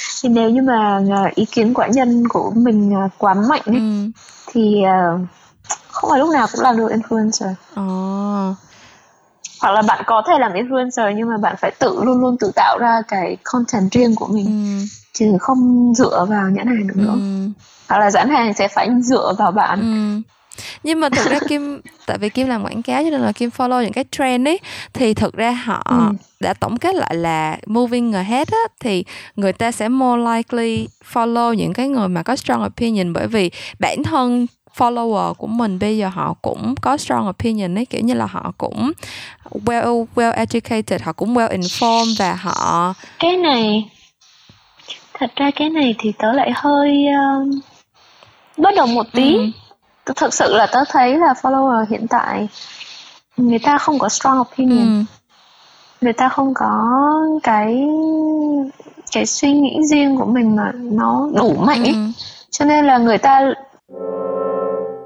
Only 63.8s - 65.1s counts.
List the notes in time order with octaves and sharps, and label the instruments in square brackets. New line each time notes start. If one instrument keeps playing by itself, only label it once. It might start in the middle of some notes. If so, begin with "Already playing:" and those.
[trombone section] F#2 C3 F#3 G3 C4 A4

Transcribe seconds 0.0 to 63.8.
thì nếu như mà à, ý kiến cá nhân của mình à, quá mạnh ấy ừ. thì uh, không phải lúc nào cũng làm được influencer oh. hoặc là bạn có thể làm influencer nhưng mà bạn phải tự luôn luôn tự tạo ra cái content riêng của mình ừ. chứ không dựa vào nhãn hàng được nữa ừ. hoặc là nhãn hàng sẽ phải dựa vào bạn ừ nhưng mà thực ra kim tại vì kim làm quảng cáo cho nên là kim follow những cái trend ấy thì thực ra họ ừ. đã tổng kết lại là moving ahead á thì người ta sẽ more likely follow những cái người mà có strong opinion bởi vì bản thân follower của mình bây giờ họ cũng có strong opinion ấy kiểu như là họ cũng well well educated họ cũng well informed và họ cái này thật ra cái này thì tớ lại hơi uh, bất đồng một tí ừ. thực sự là tớ thấy là follower hiện tại người ta không có strong opinion ừ. người ta không có cái cái suy nghĩ riêng của mình mà nó đủ mạnh ấy ừ. cho nên là người ta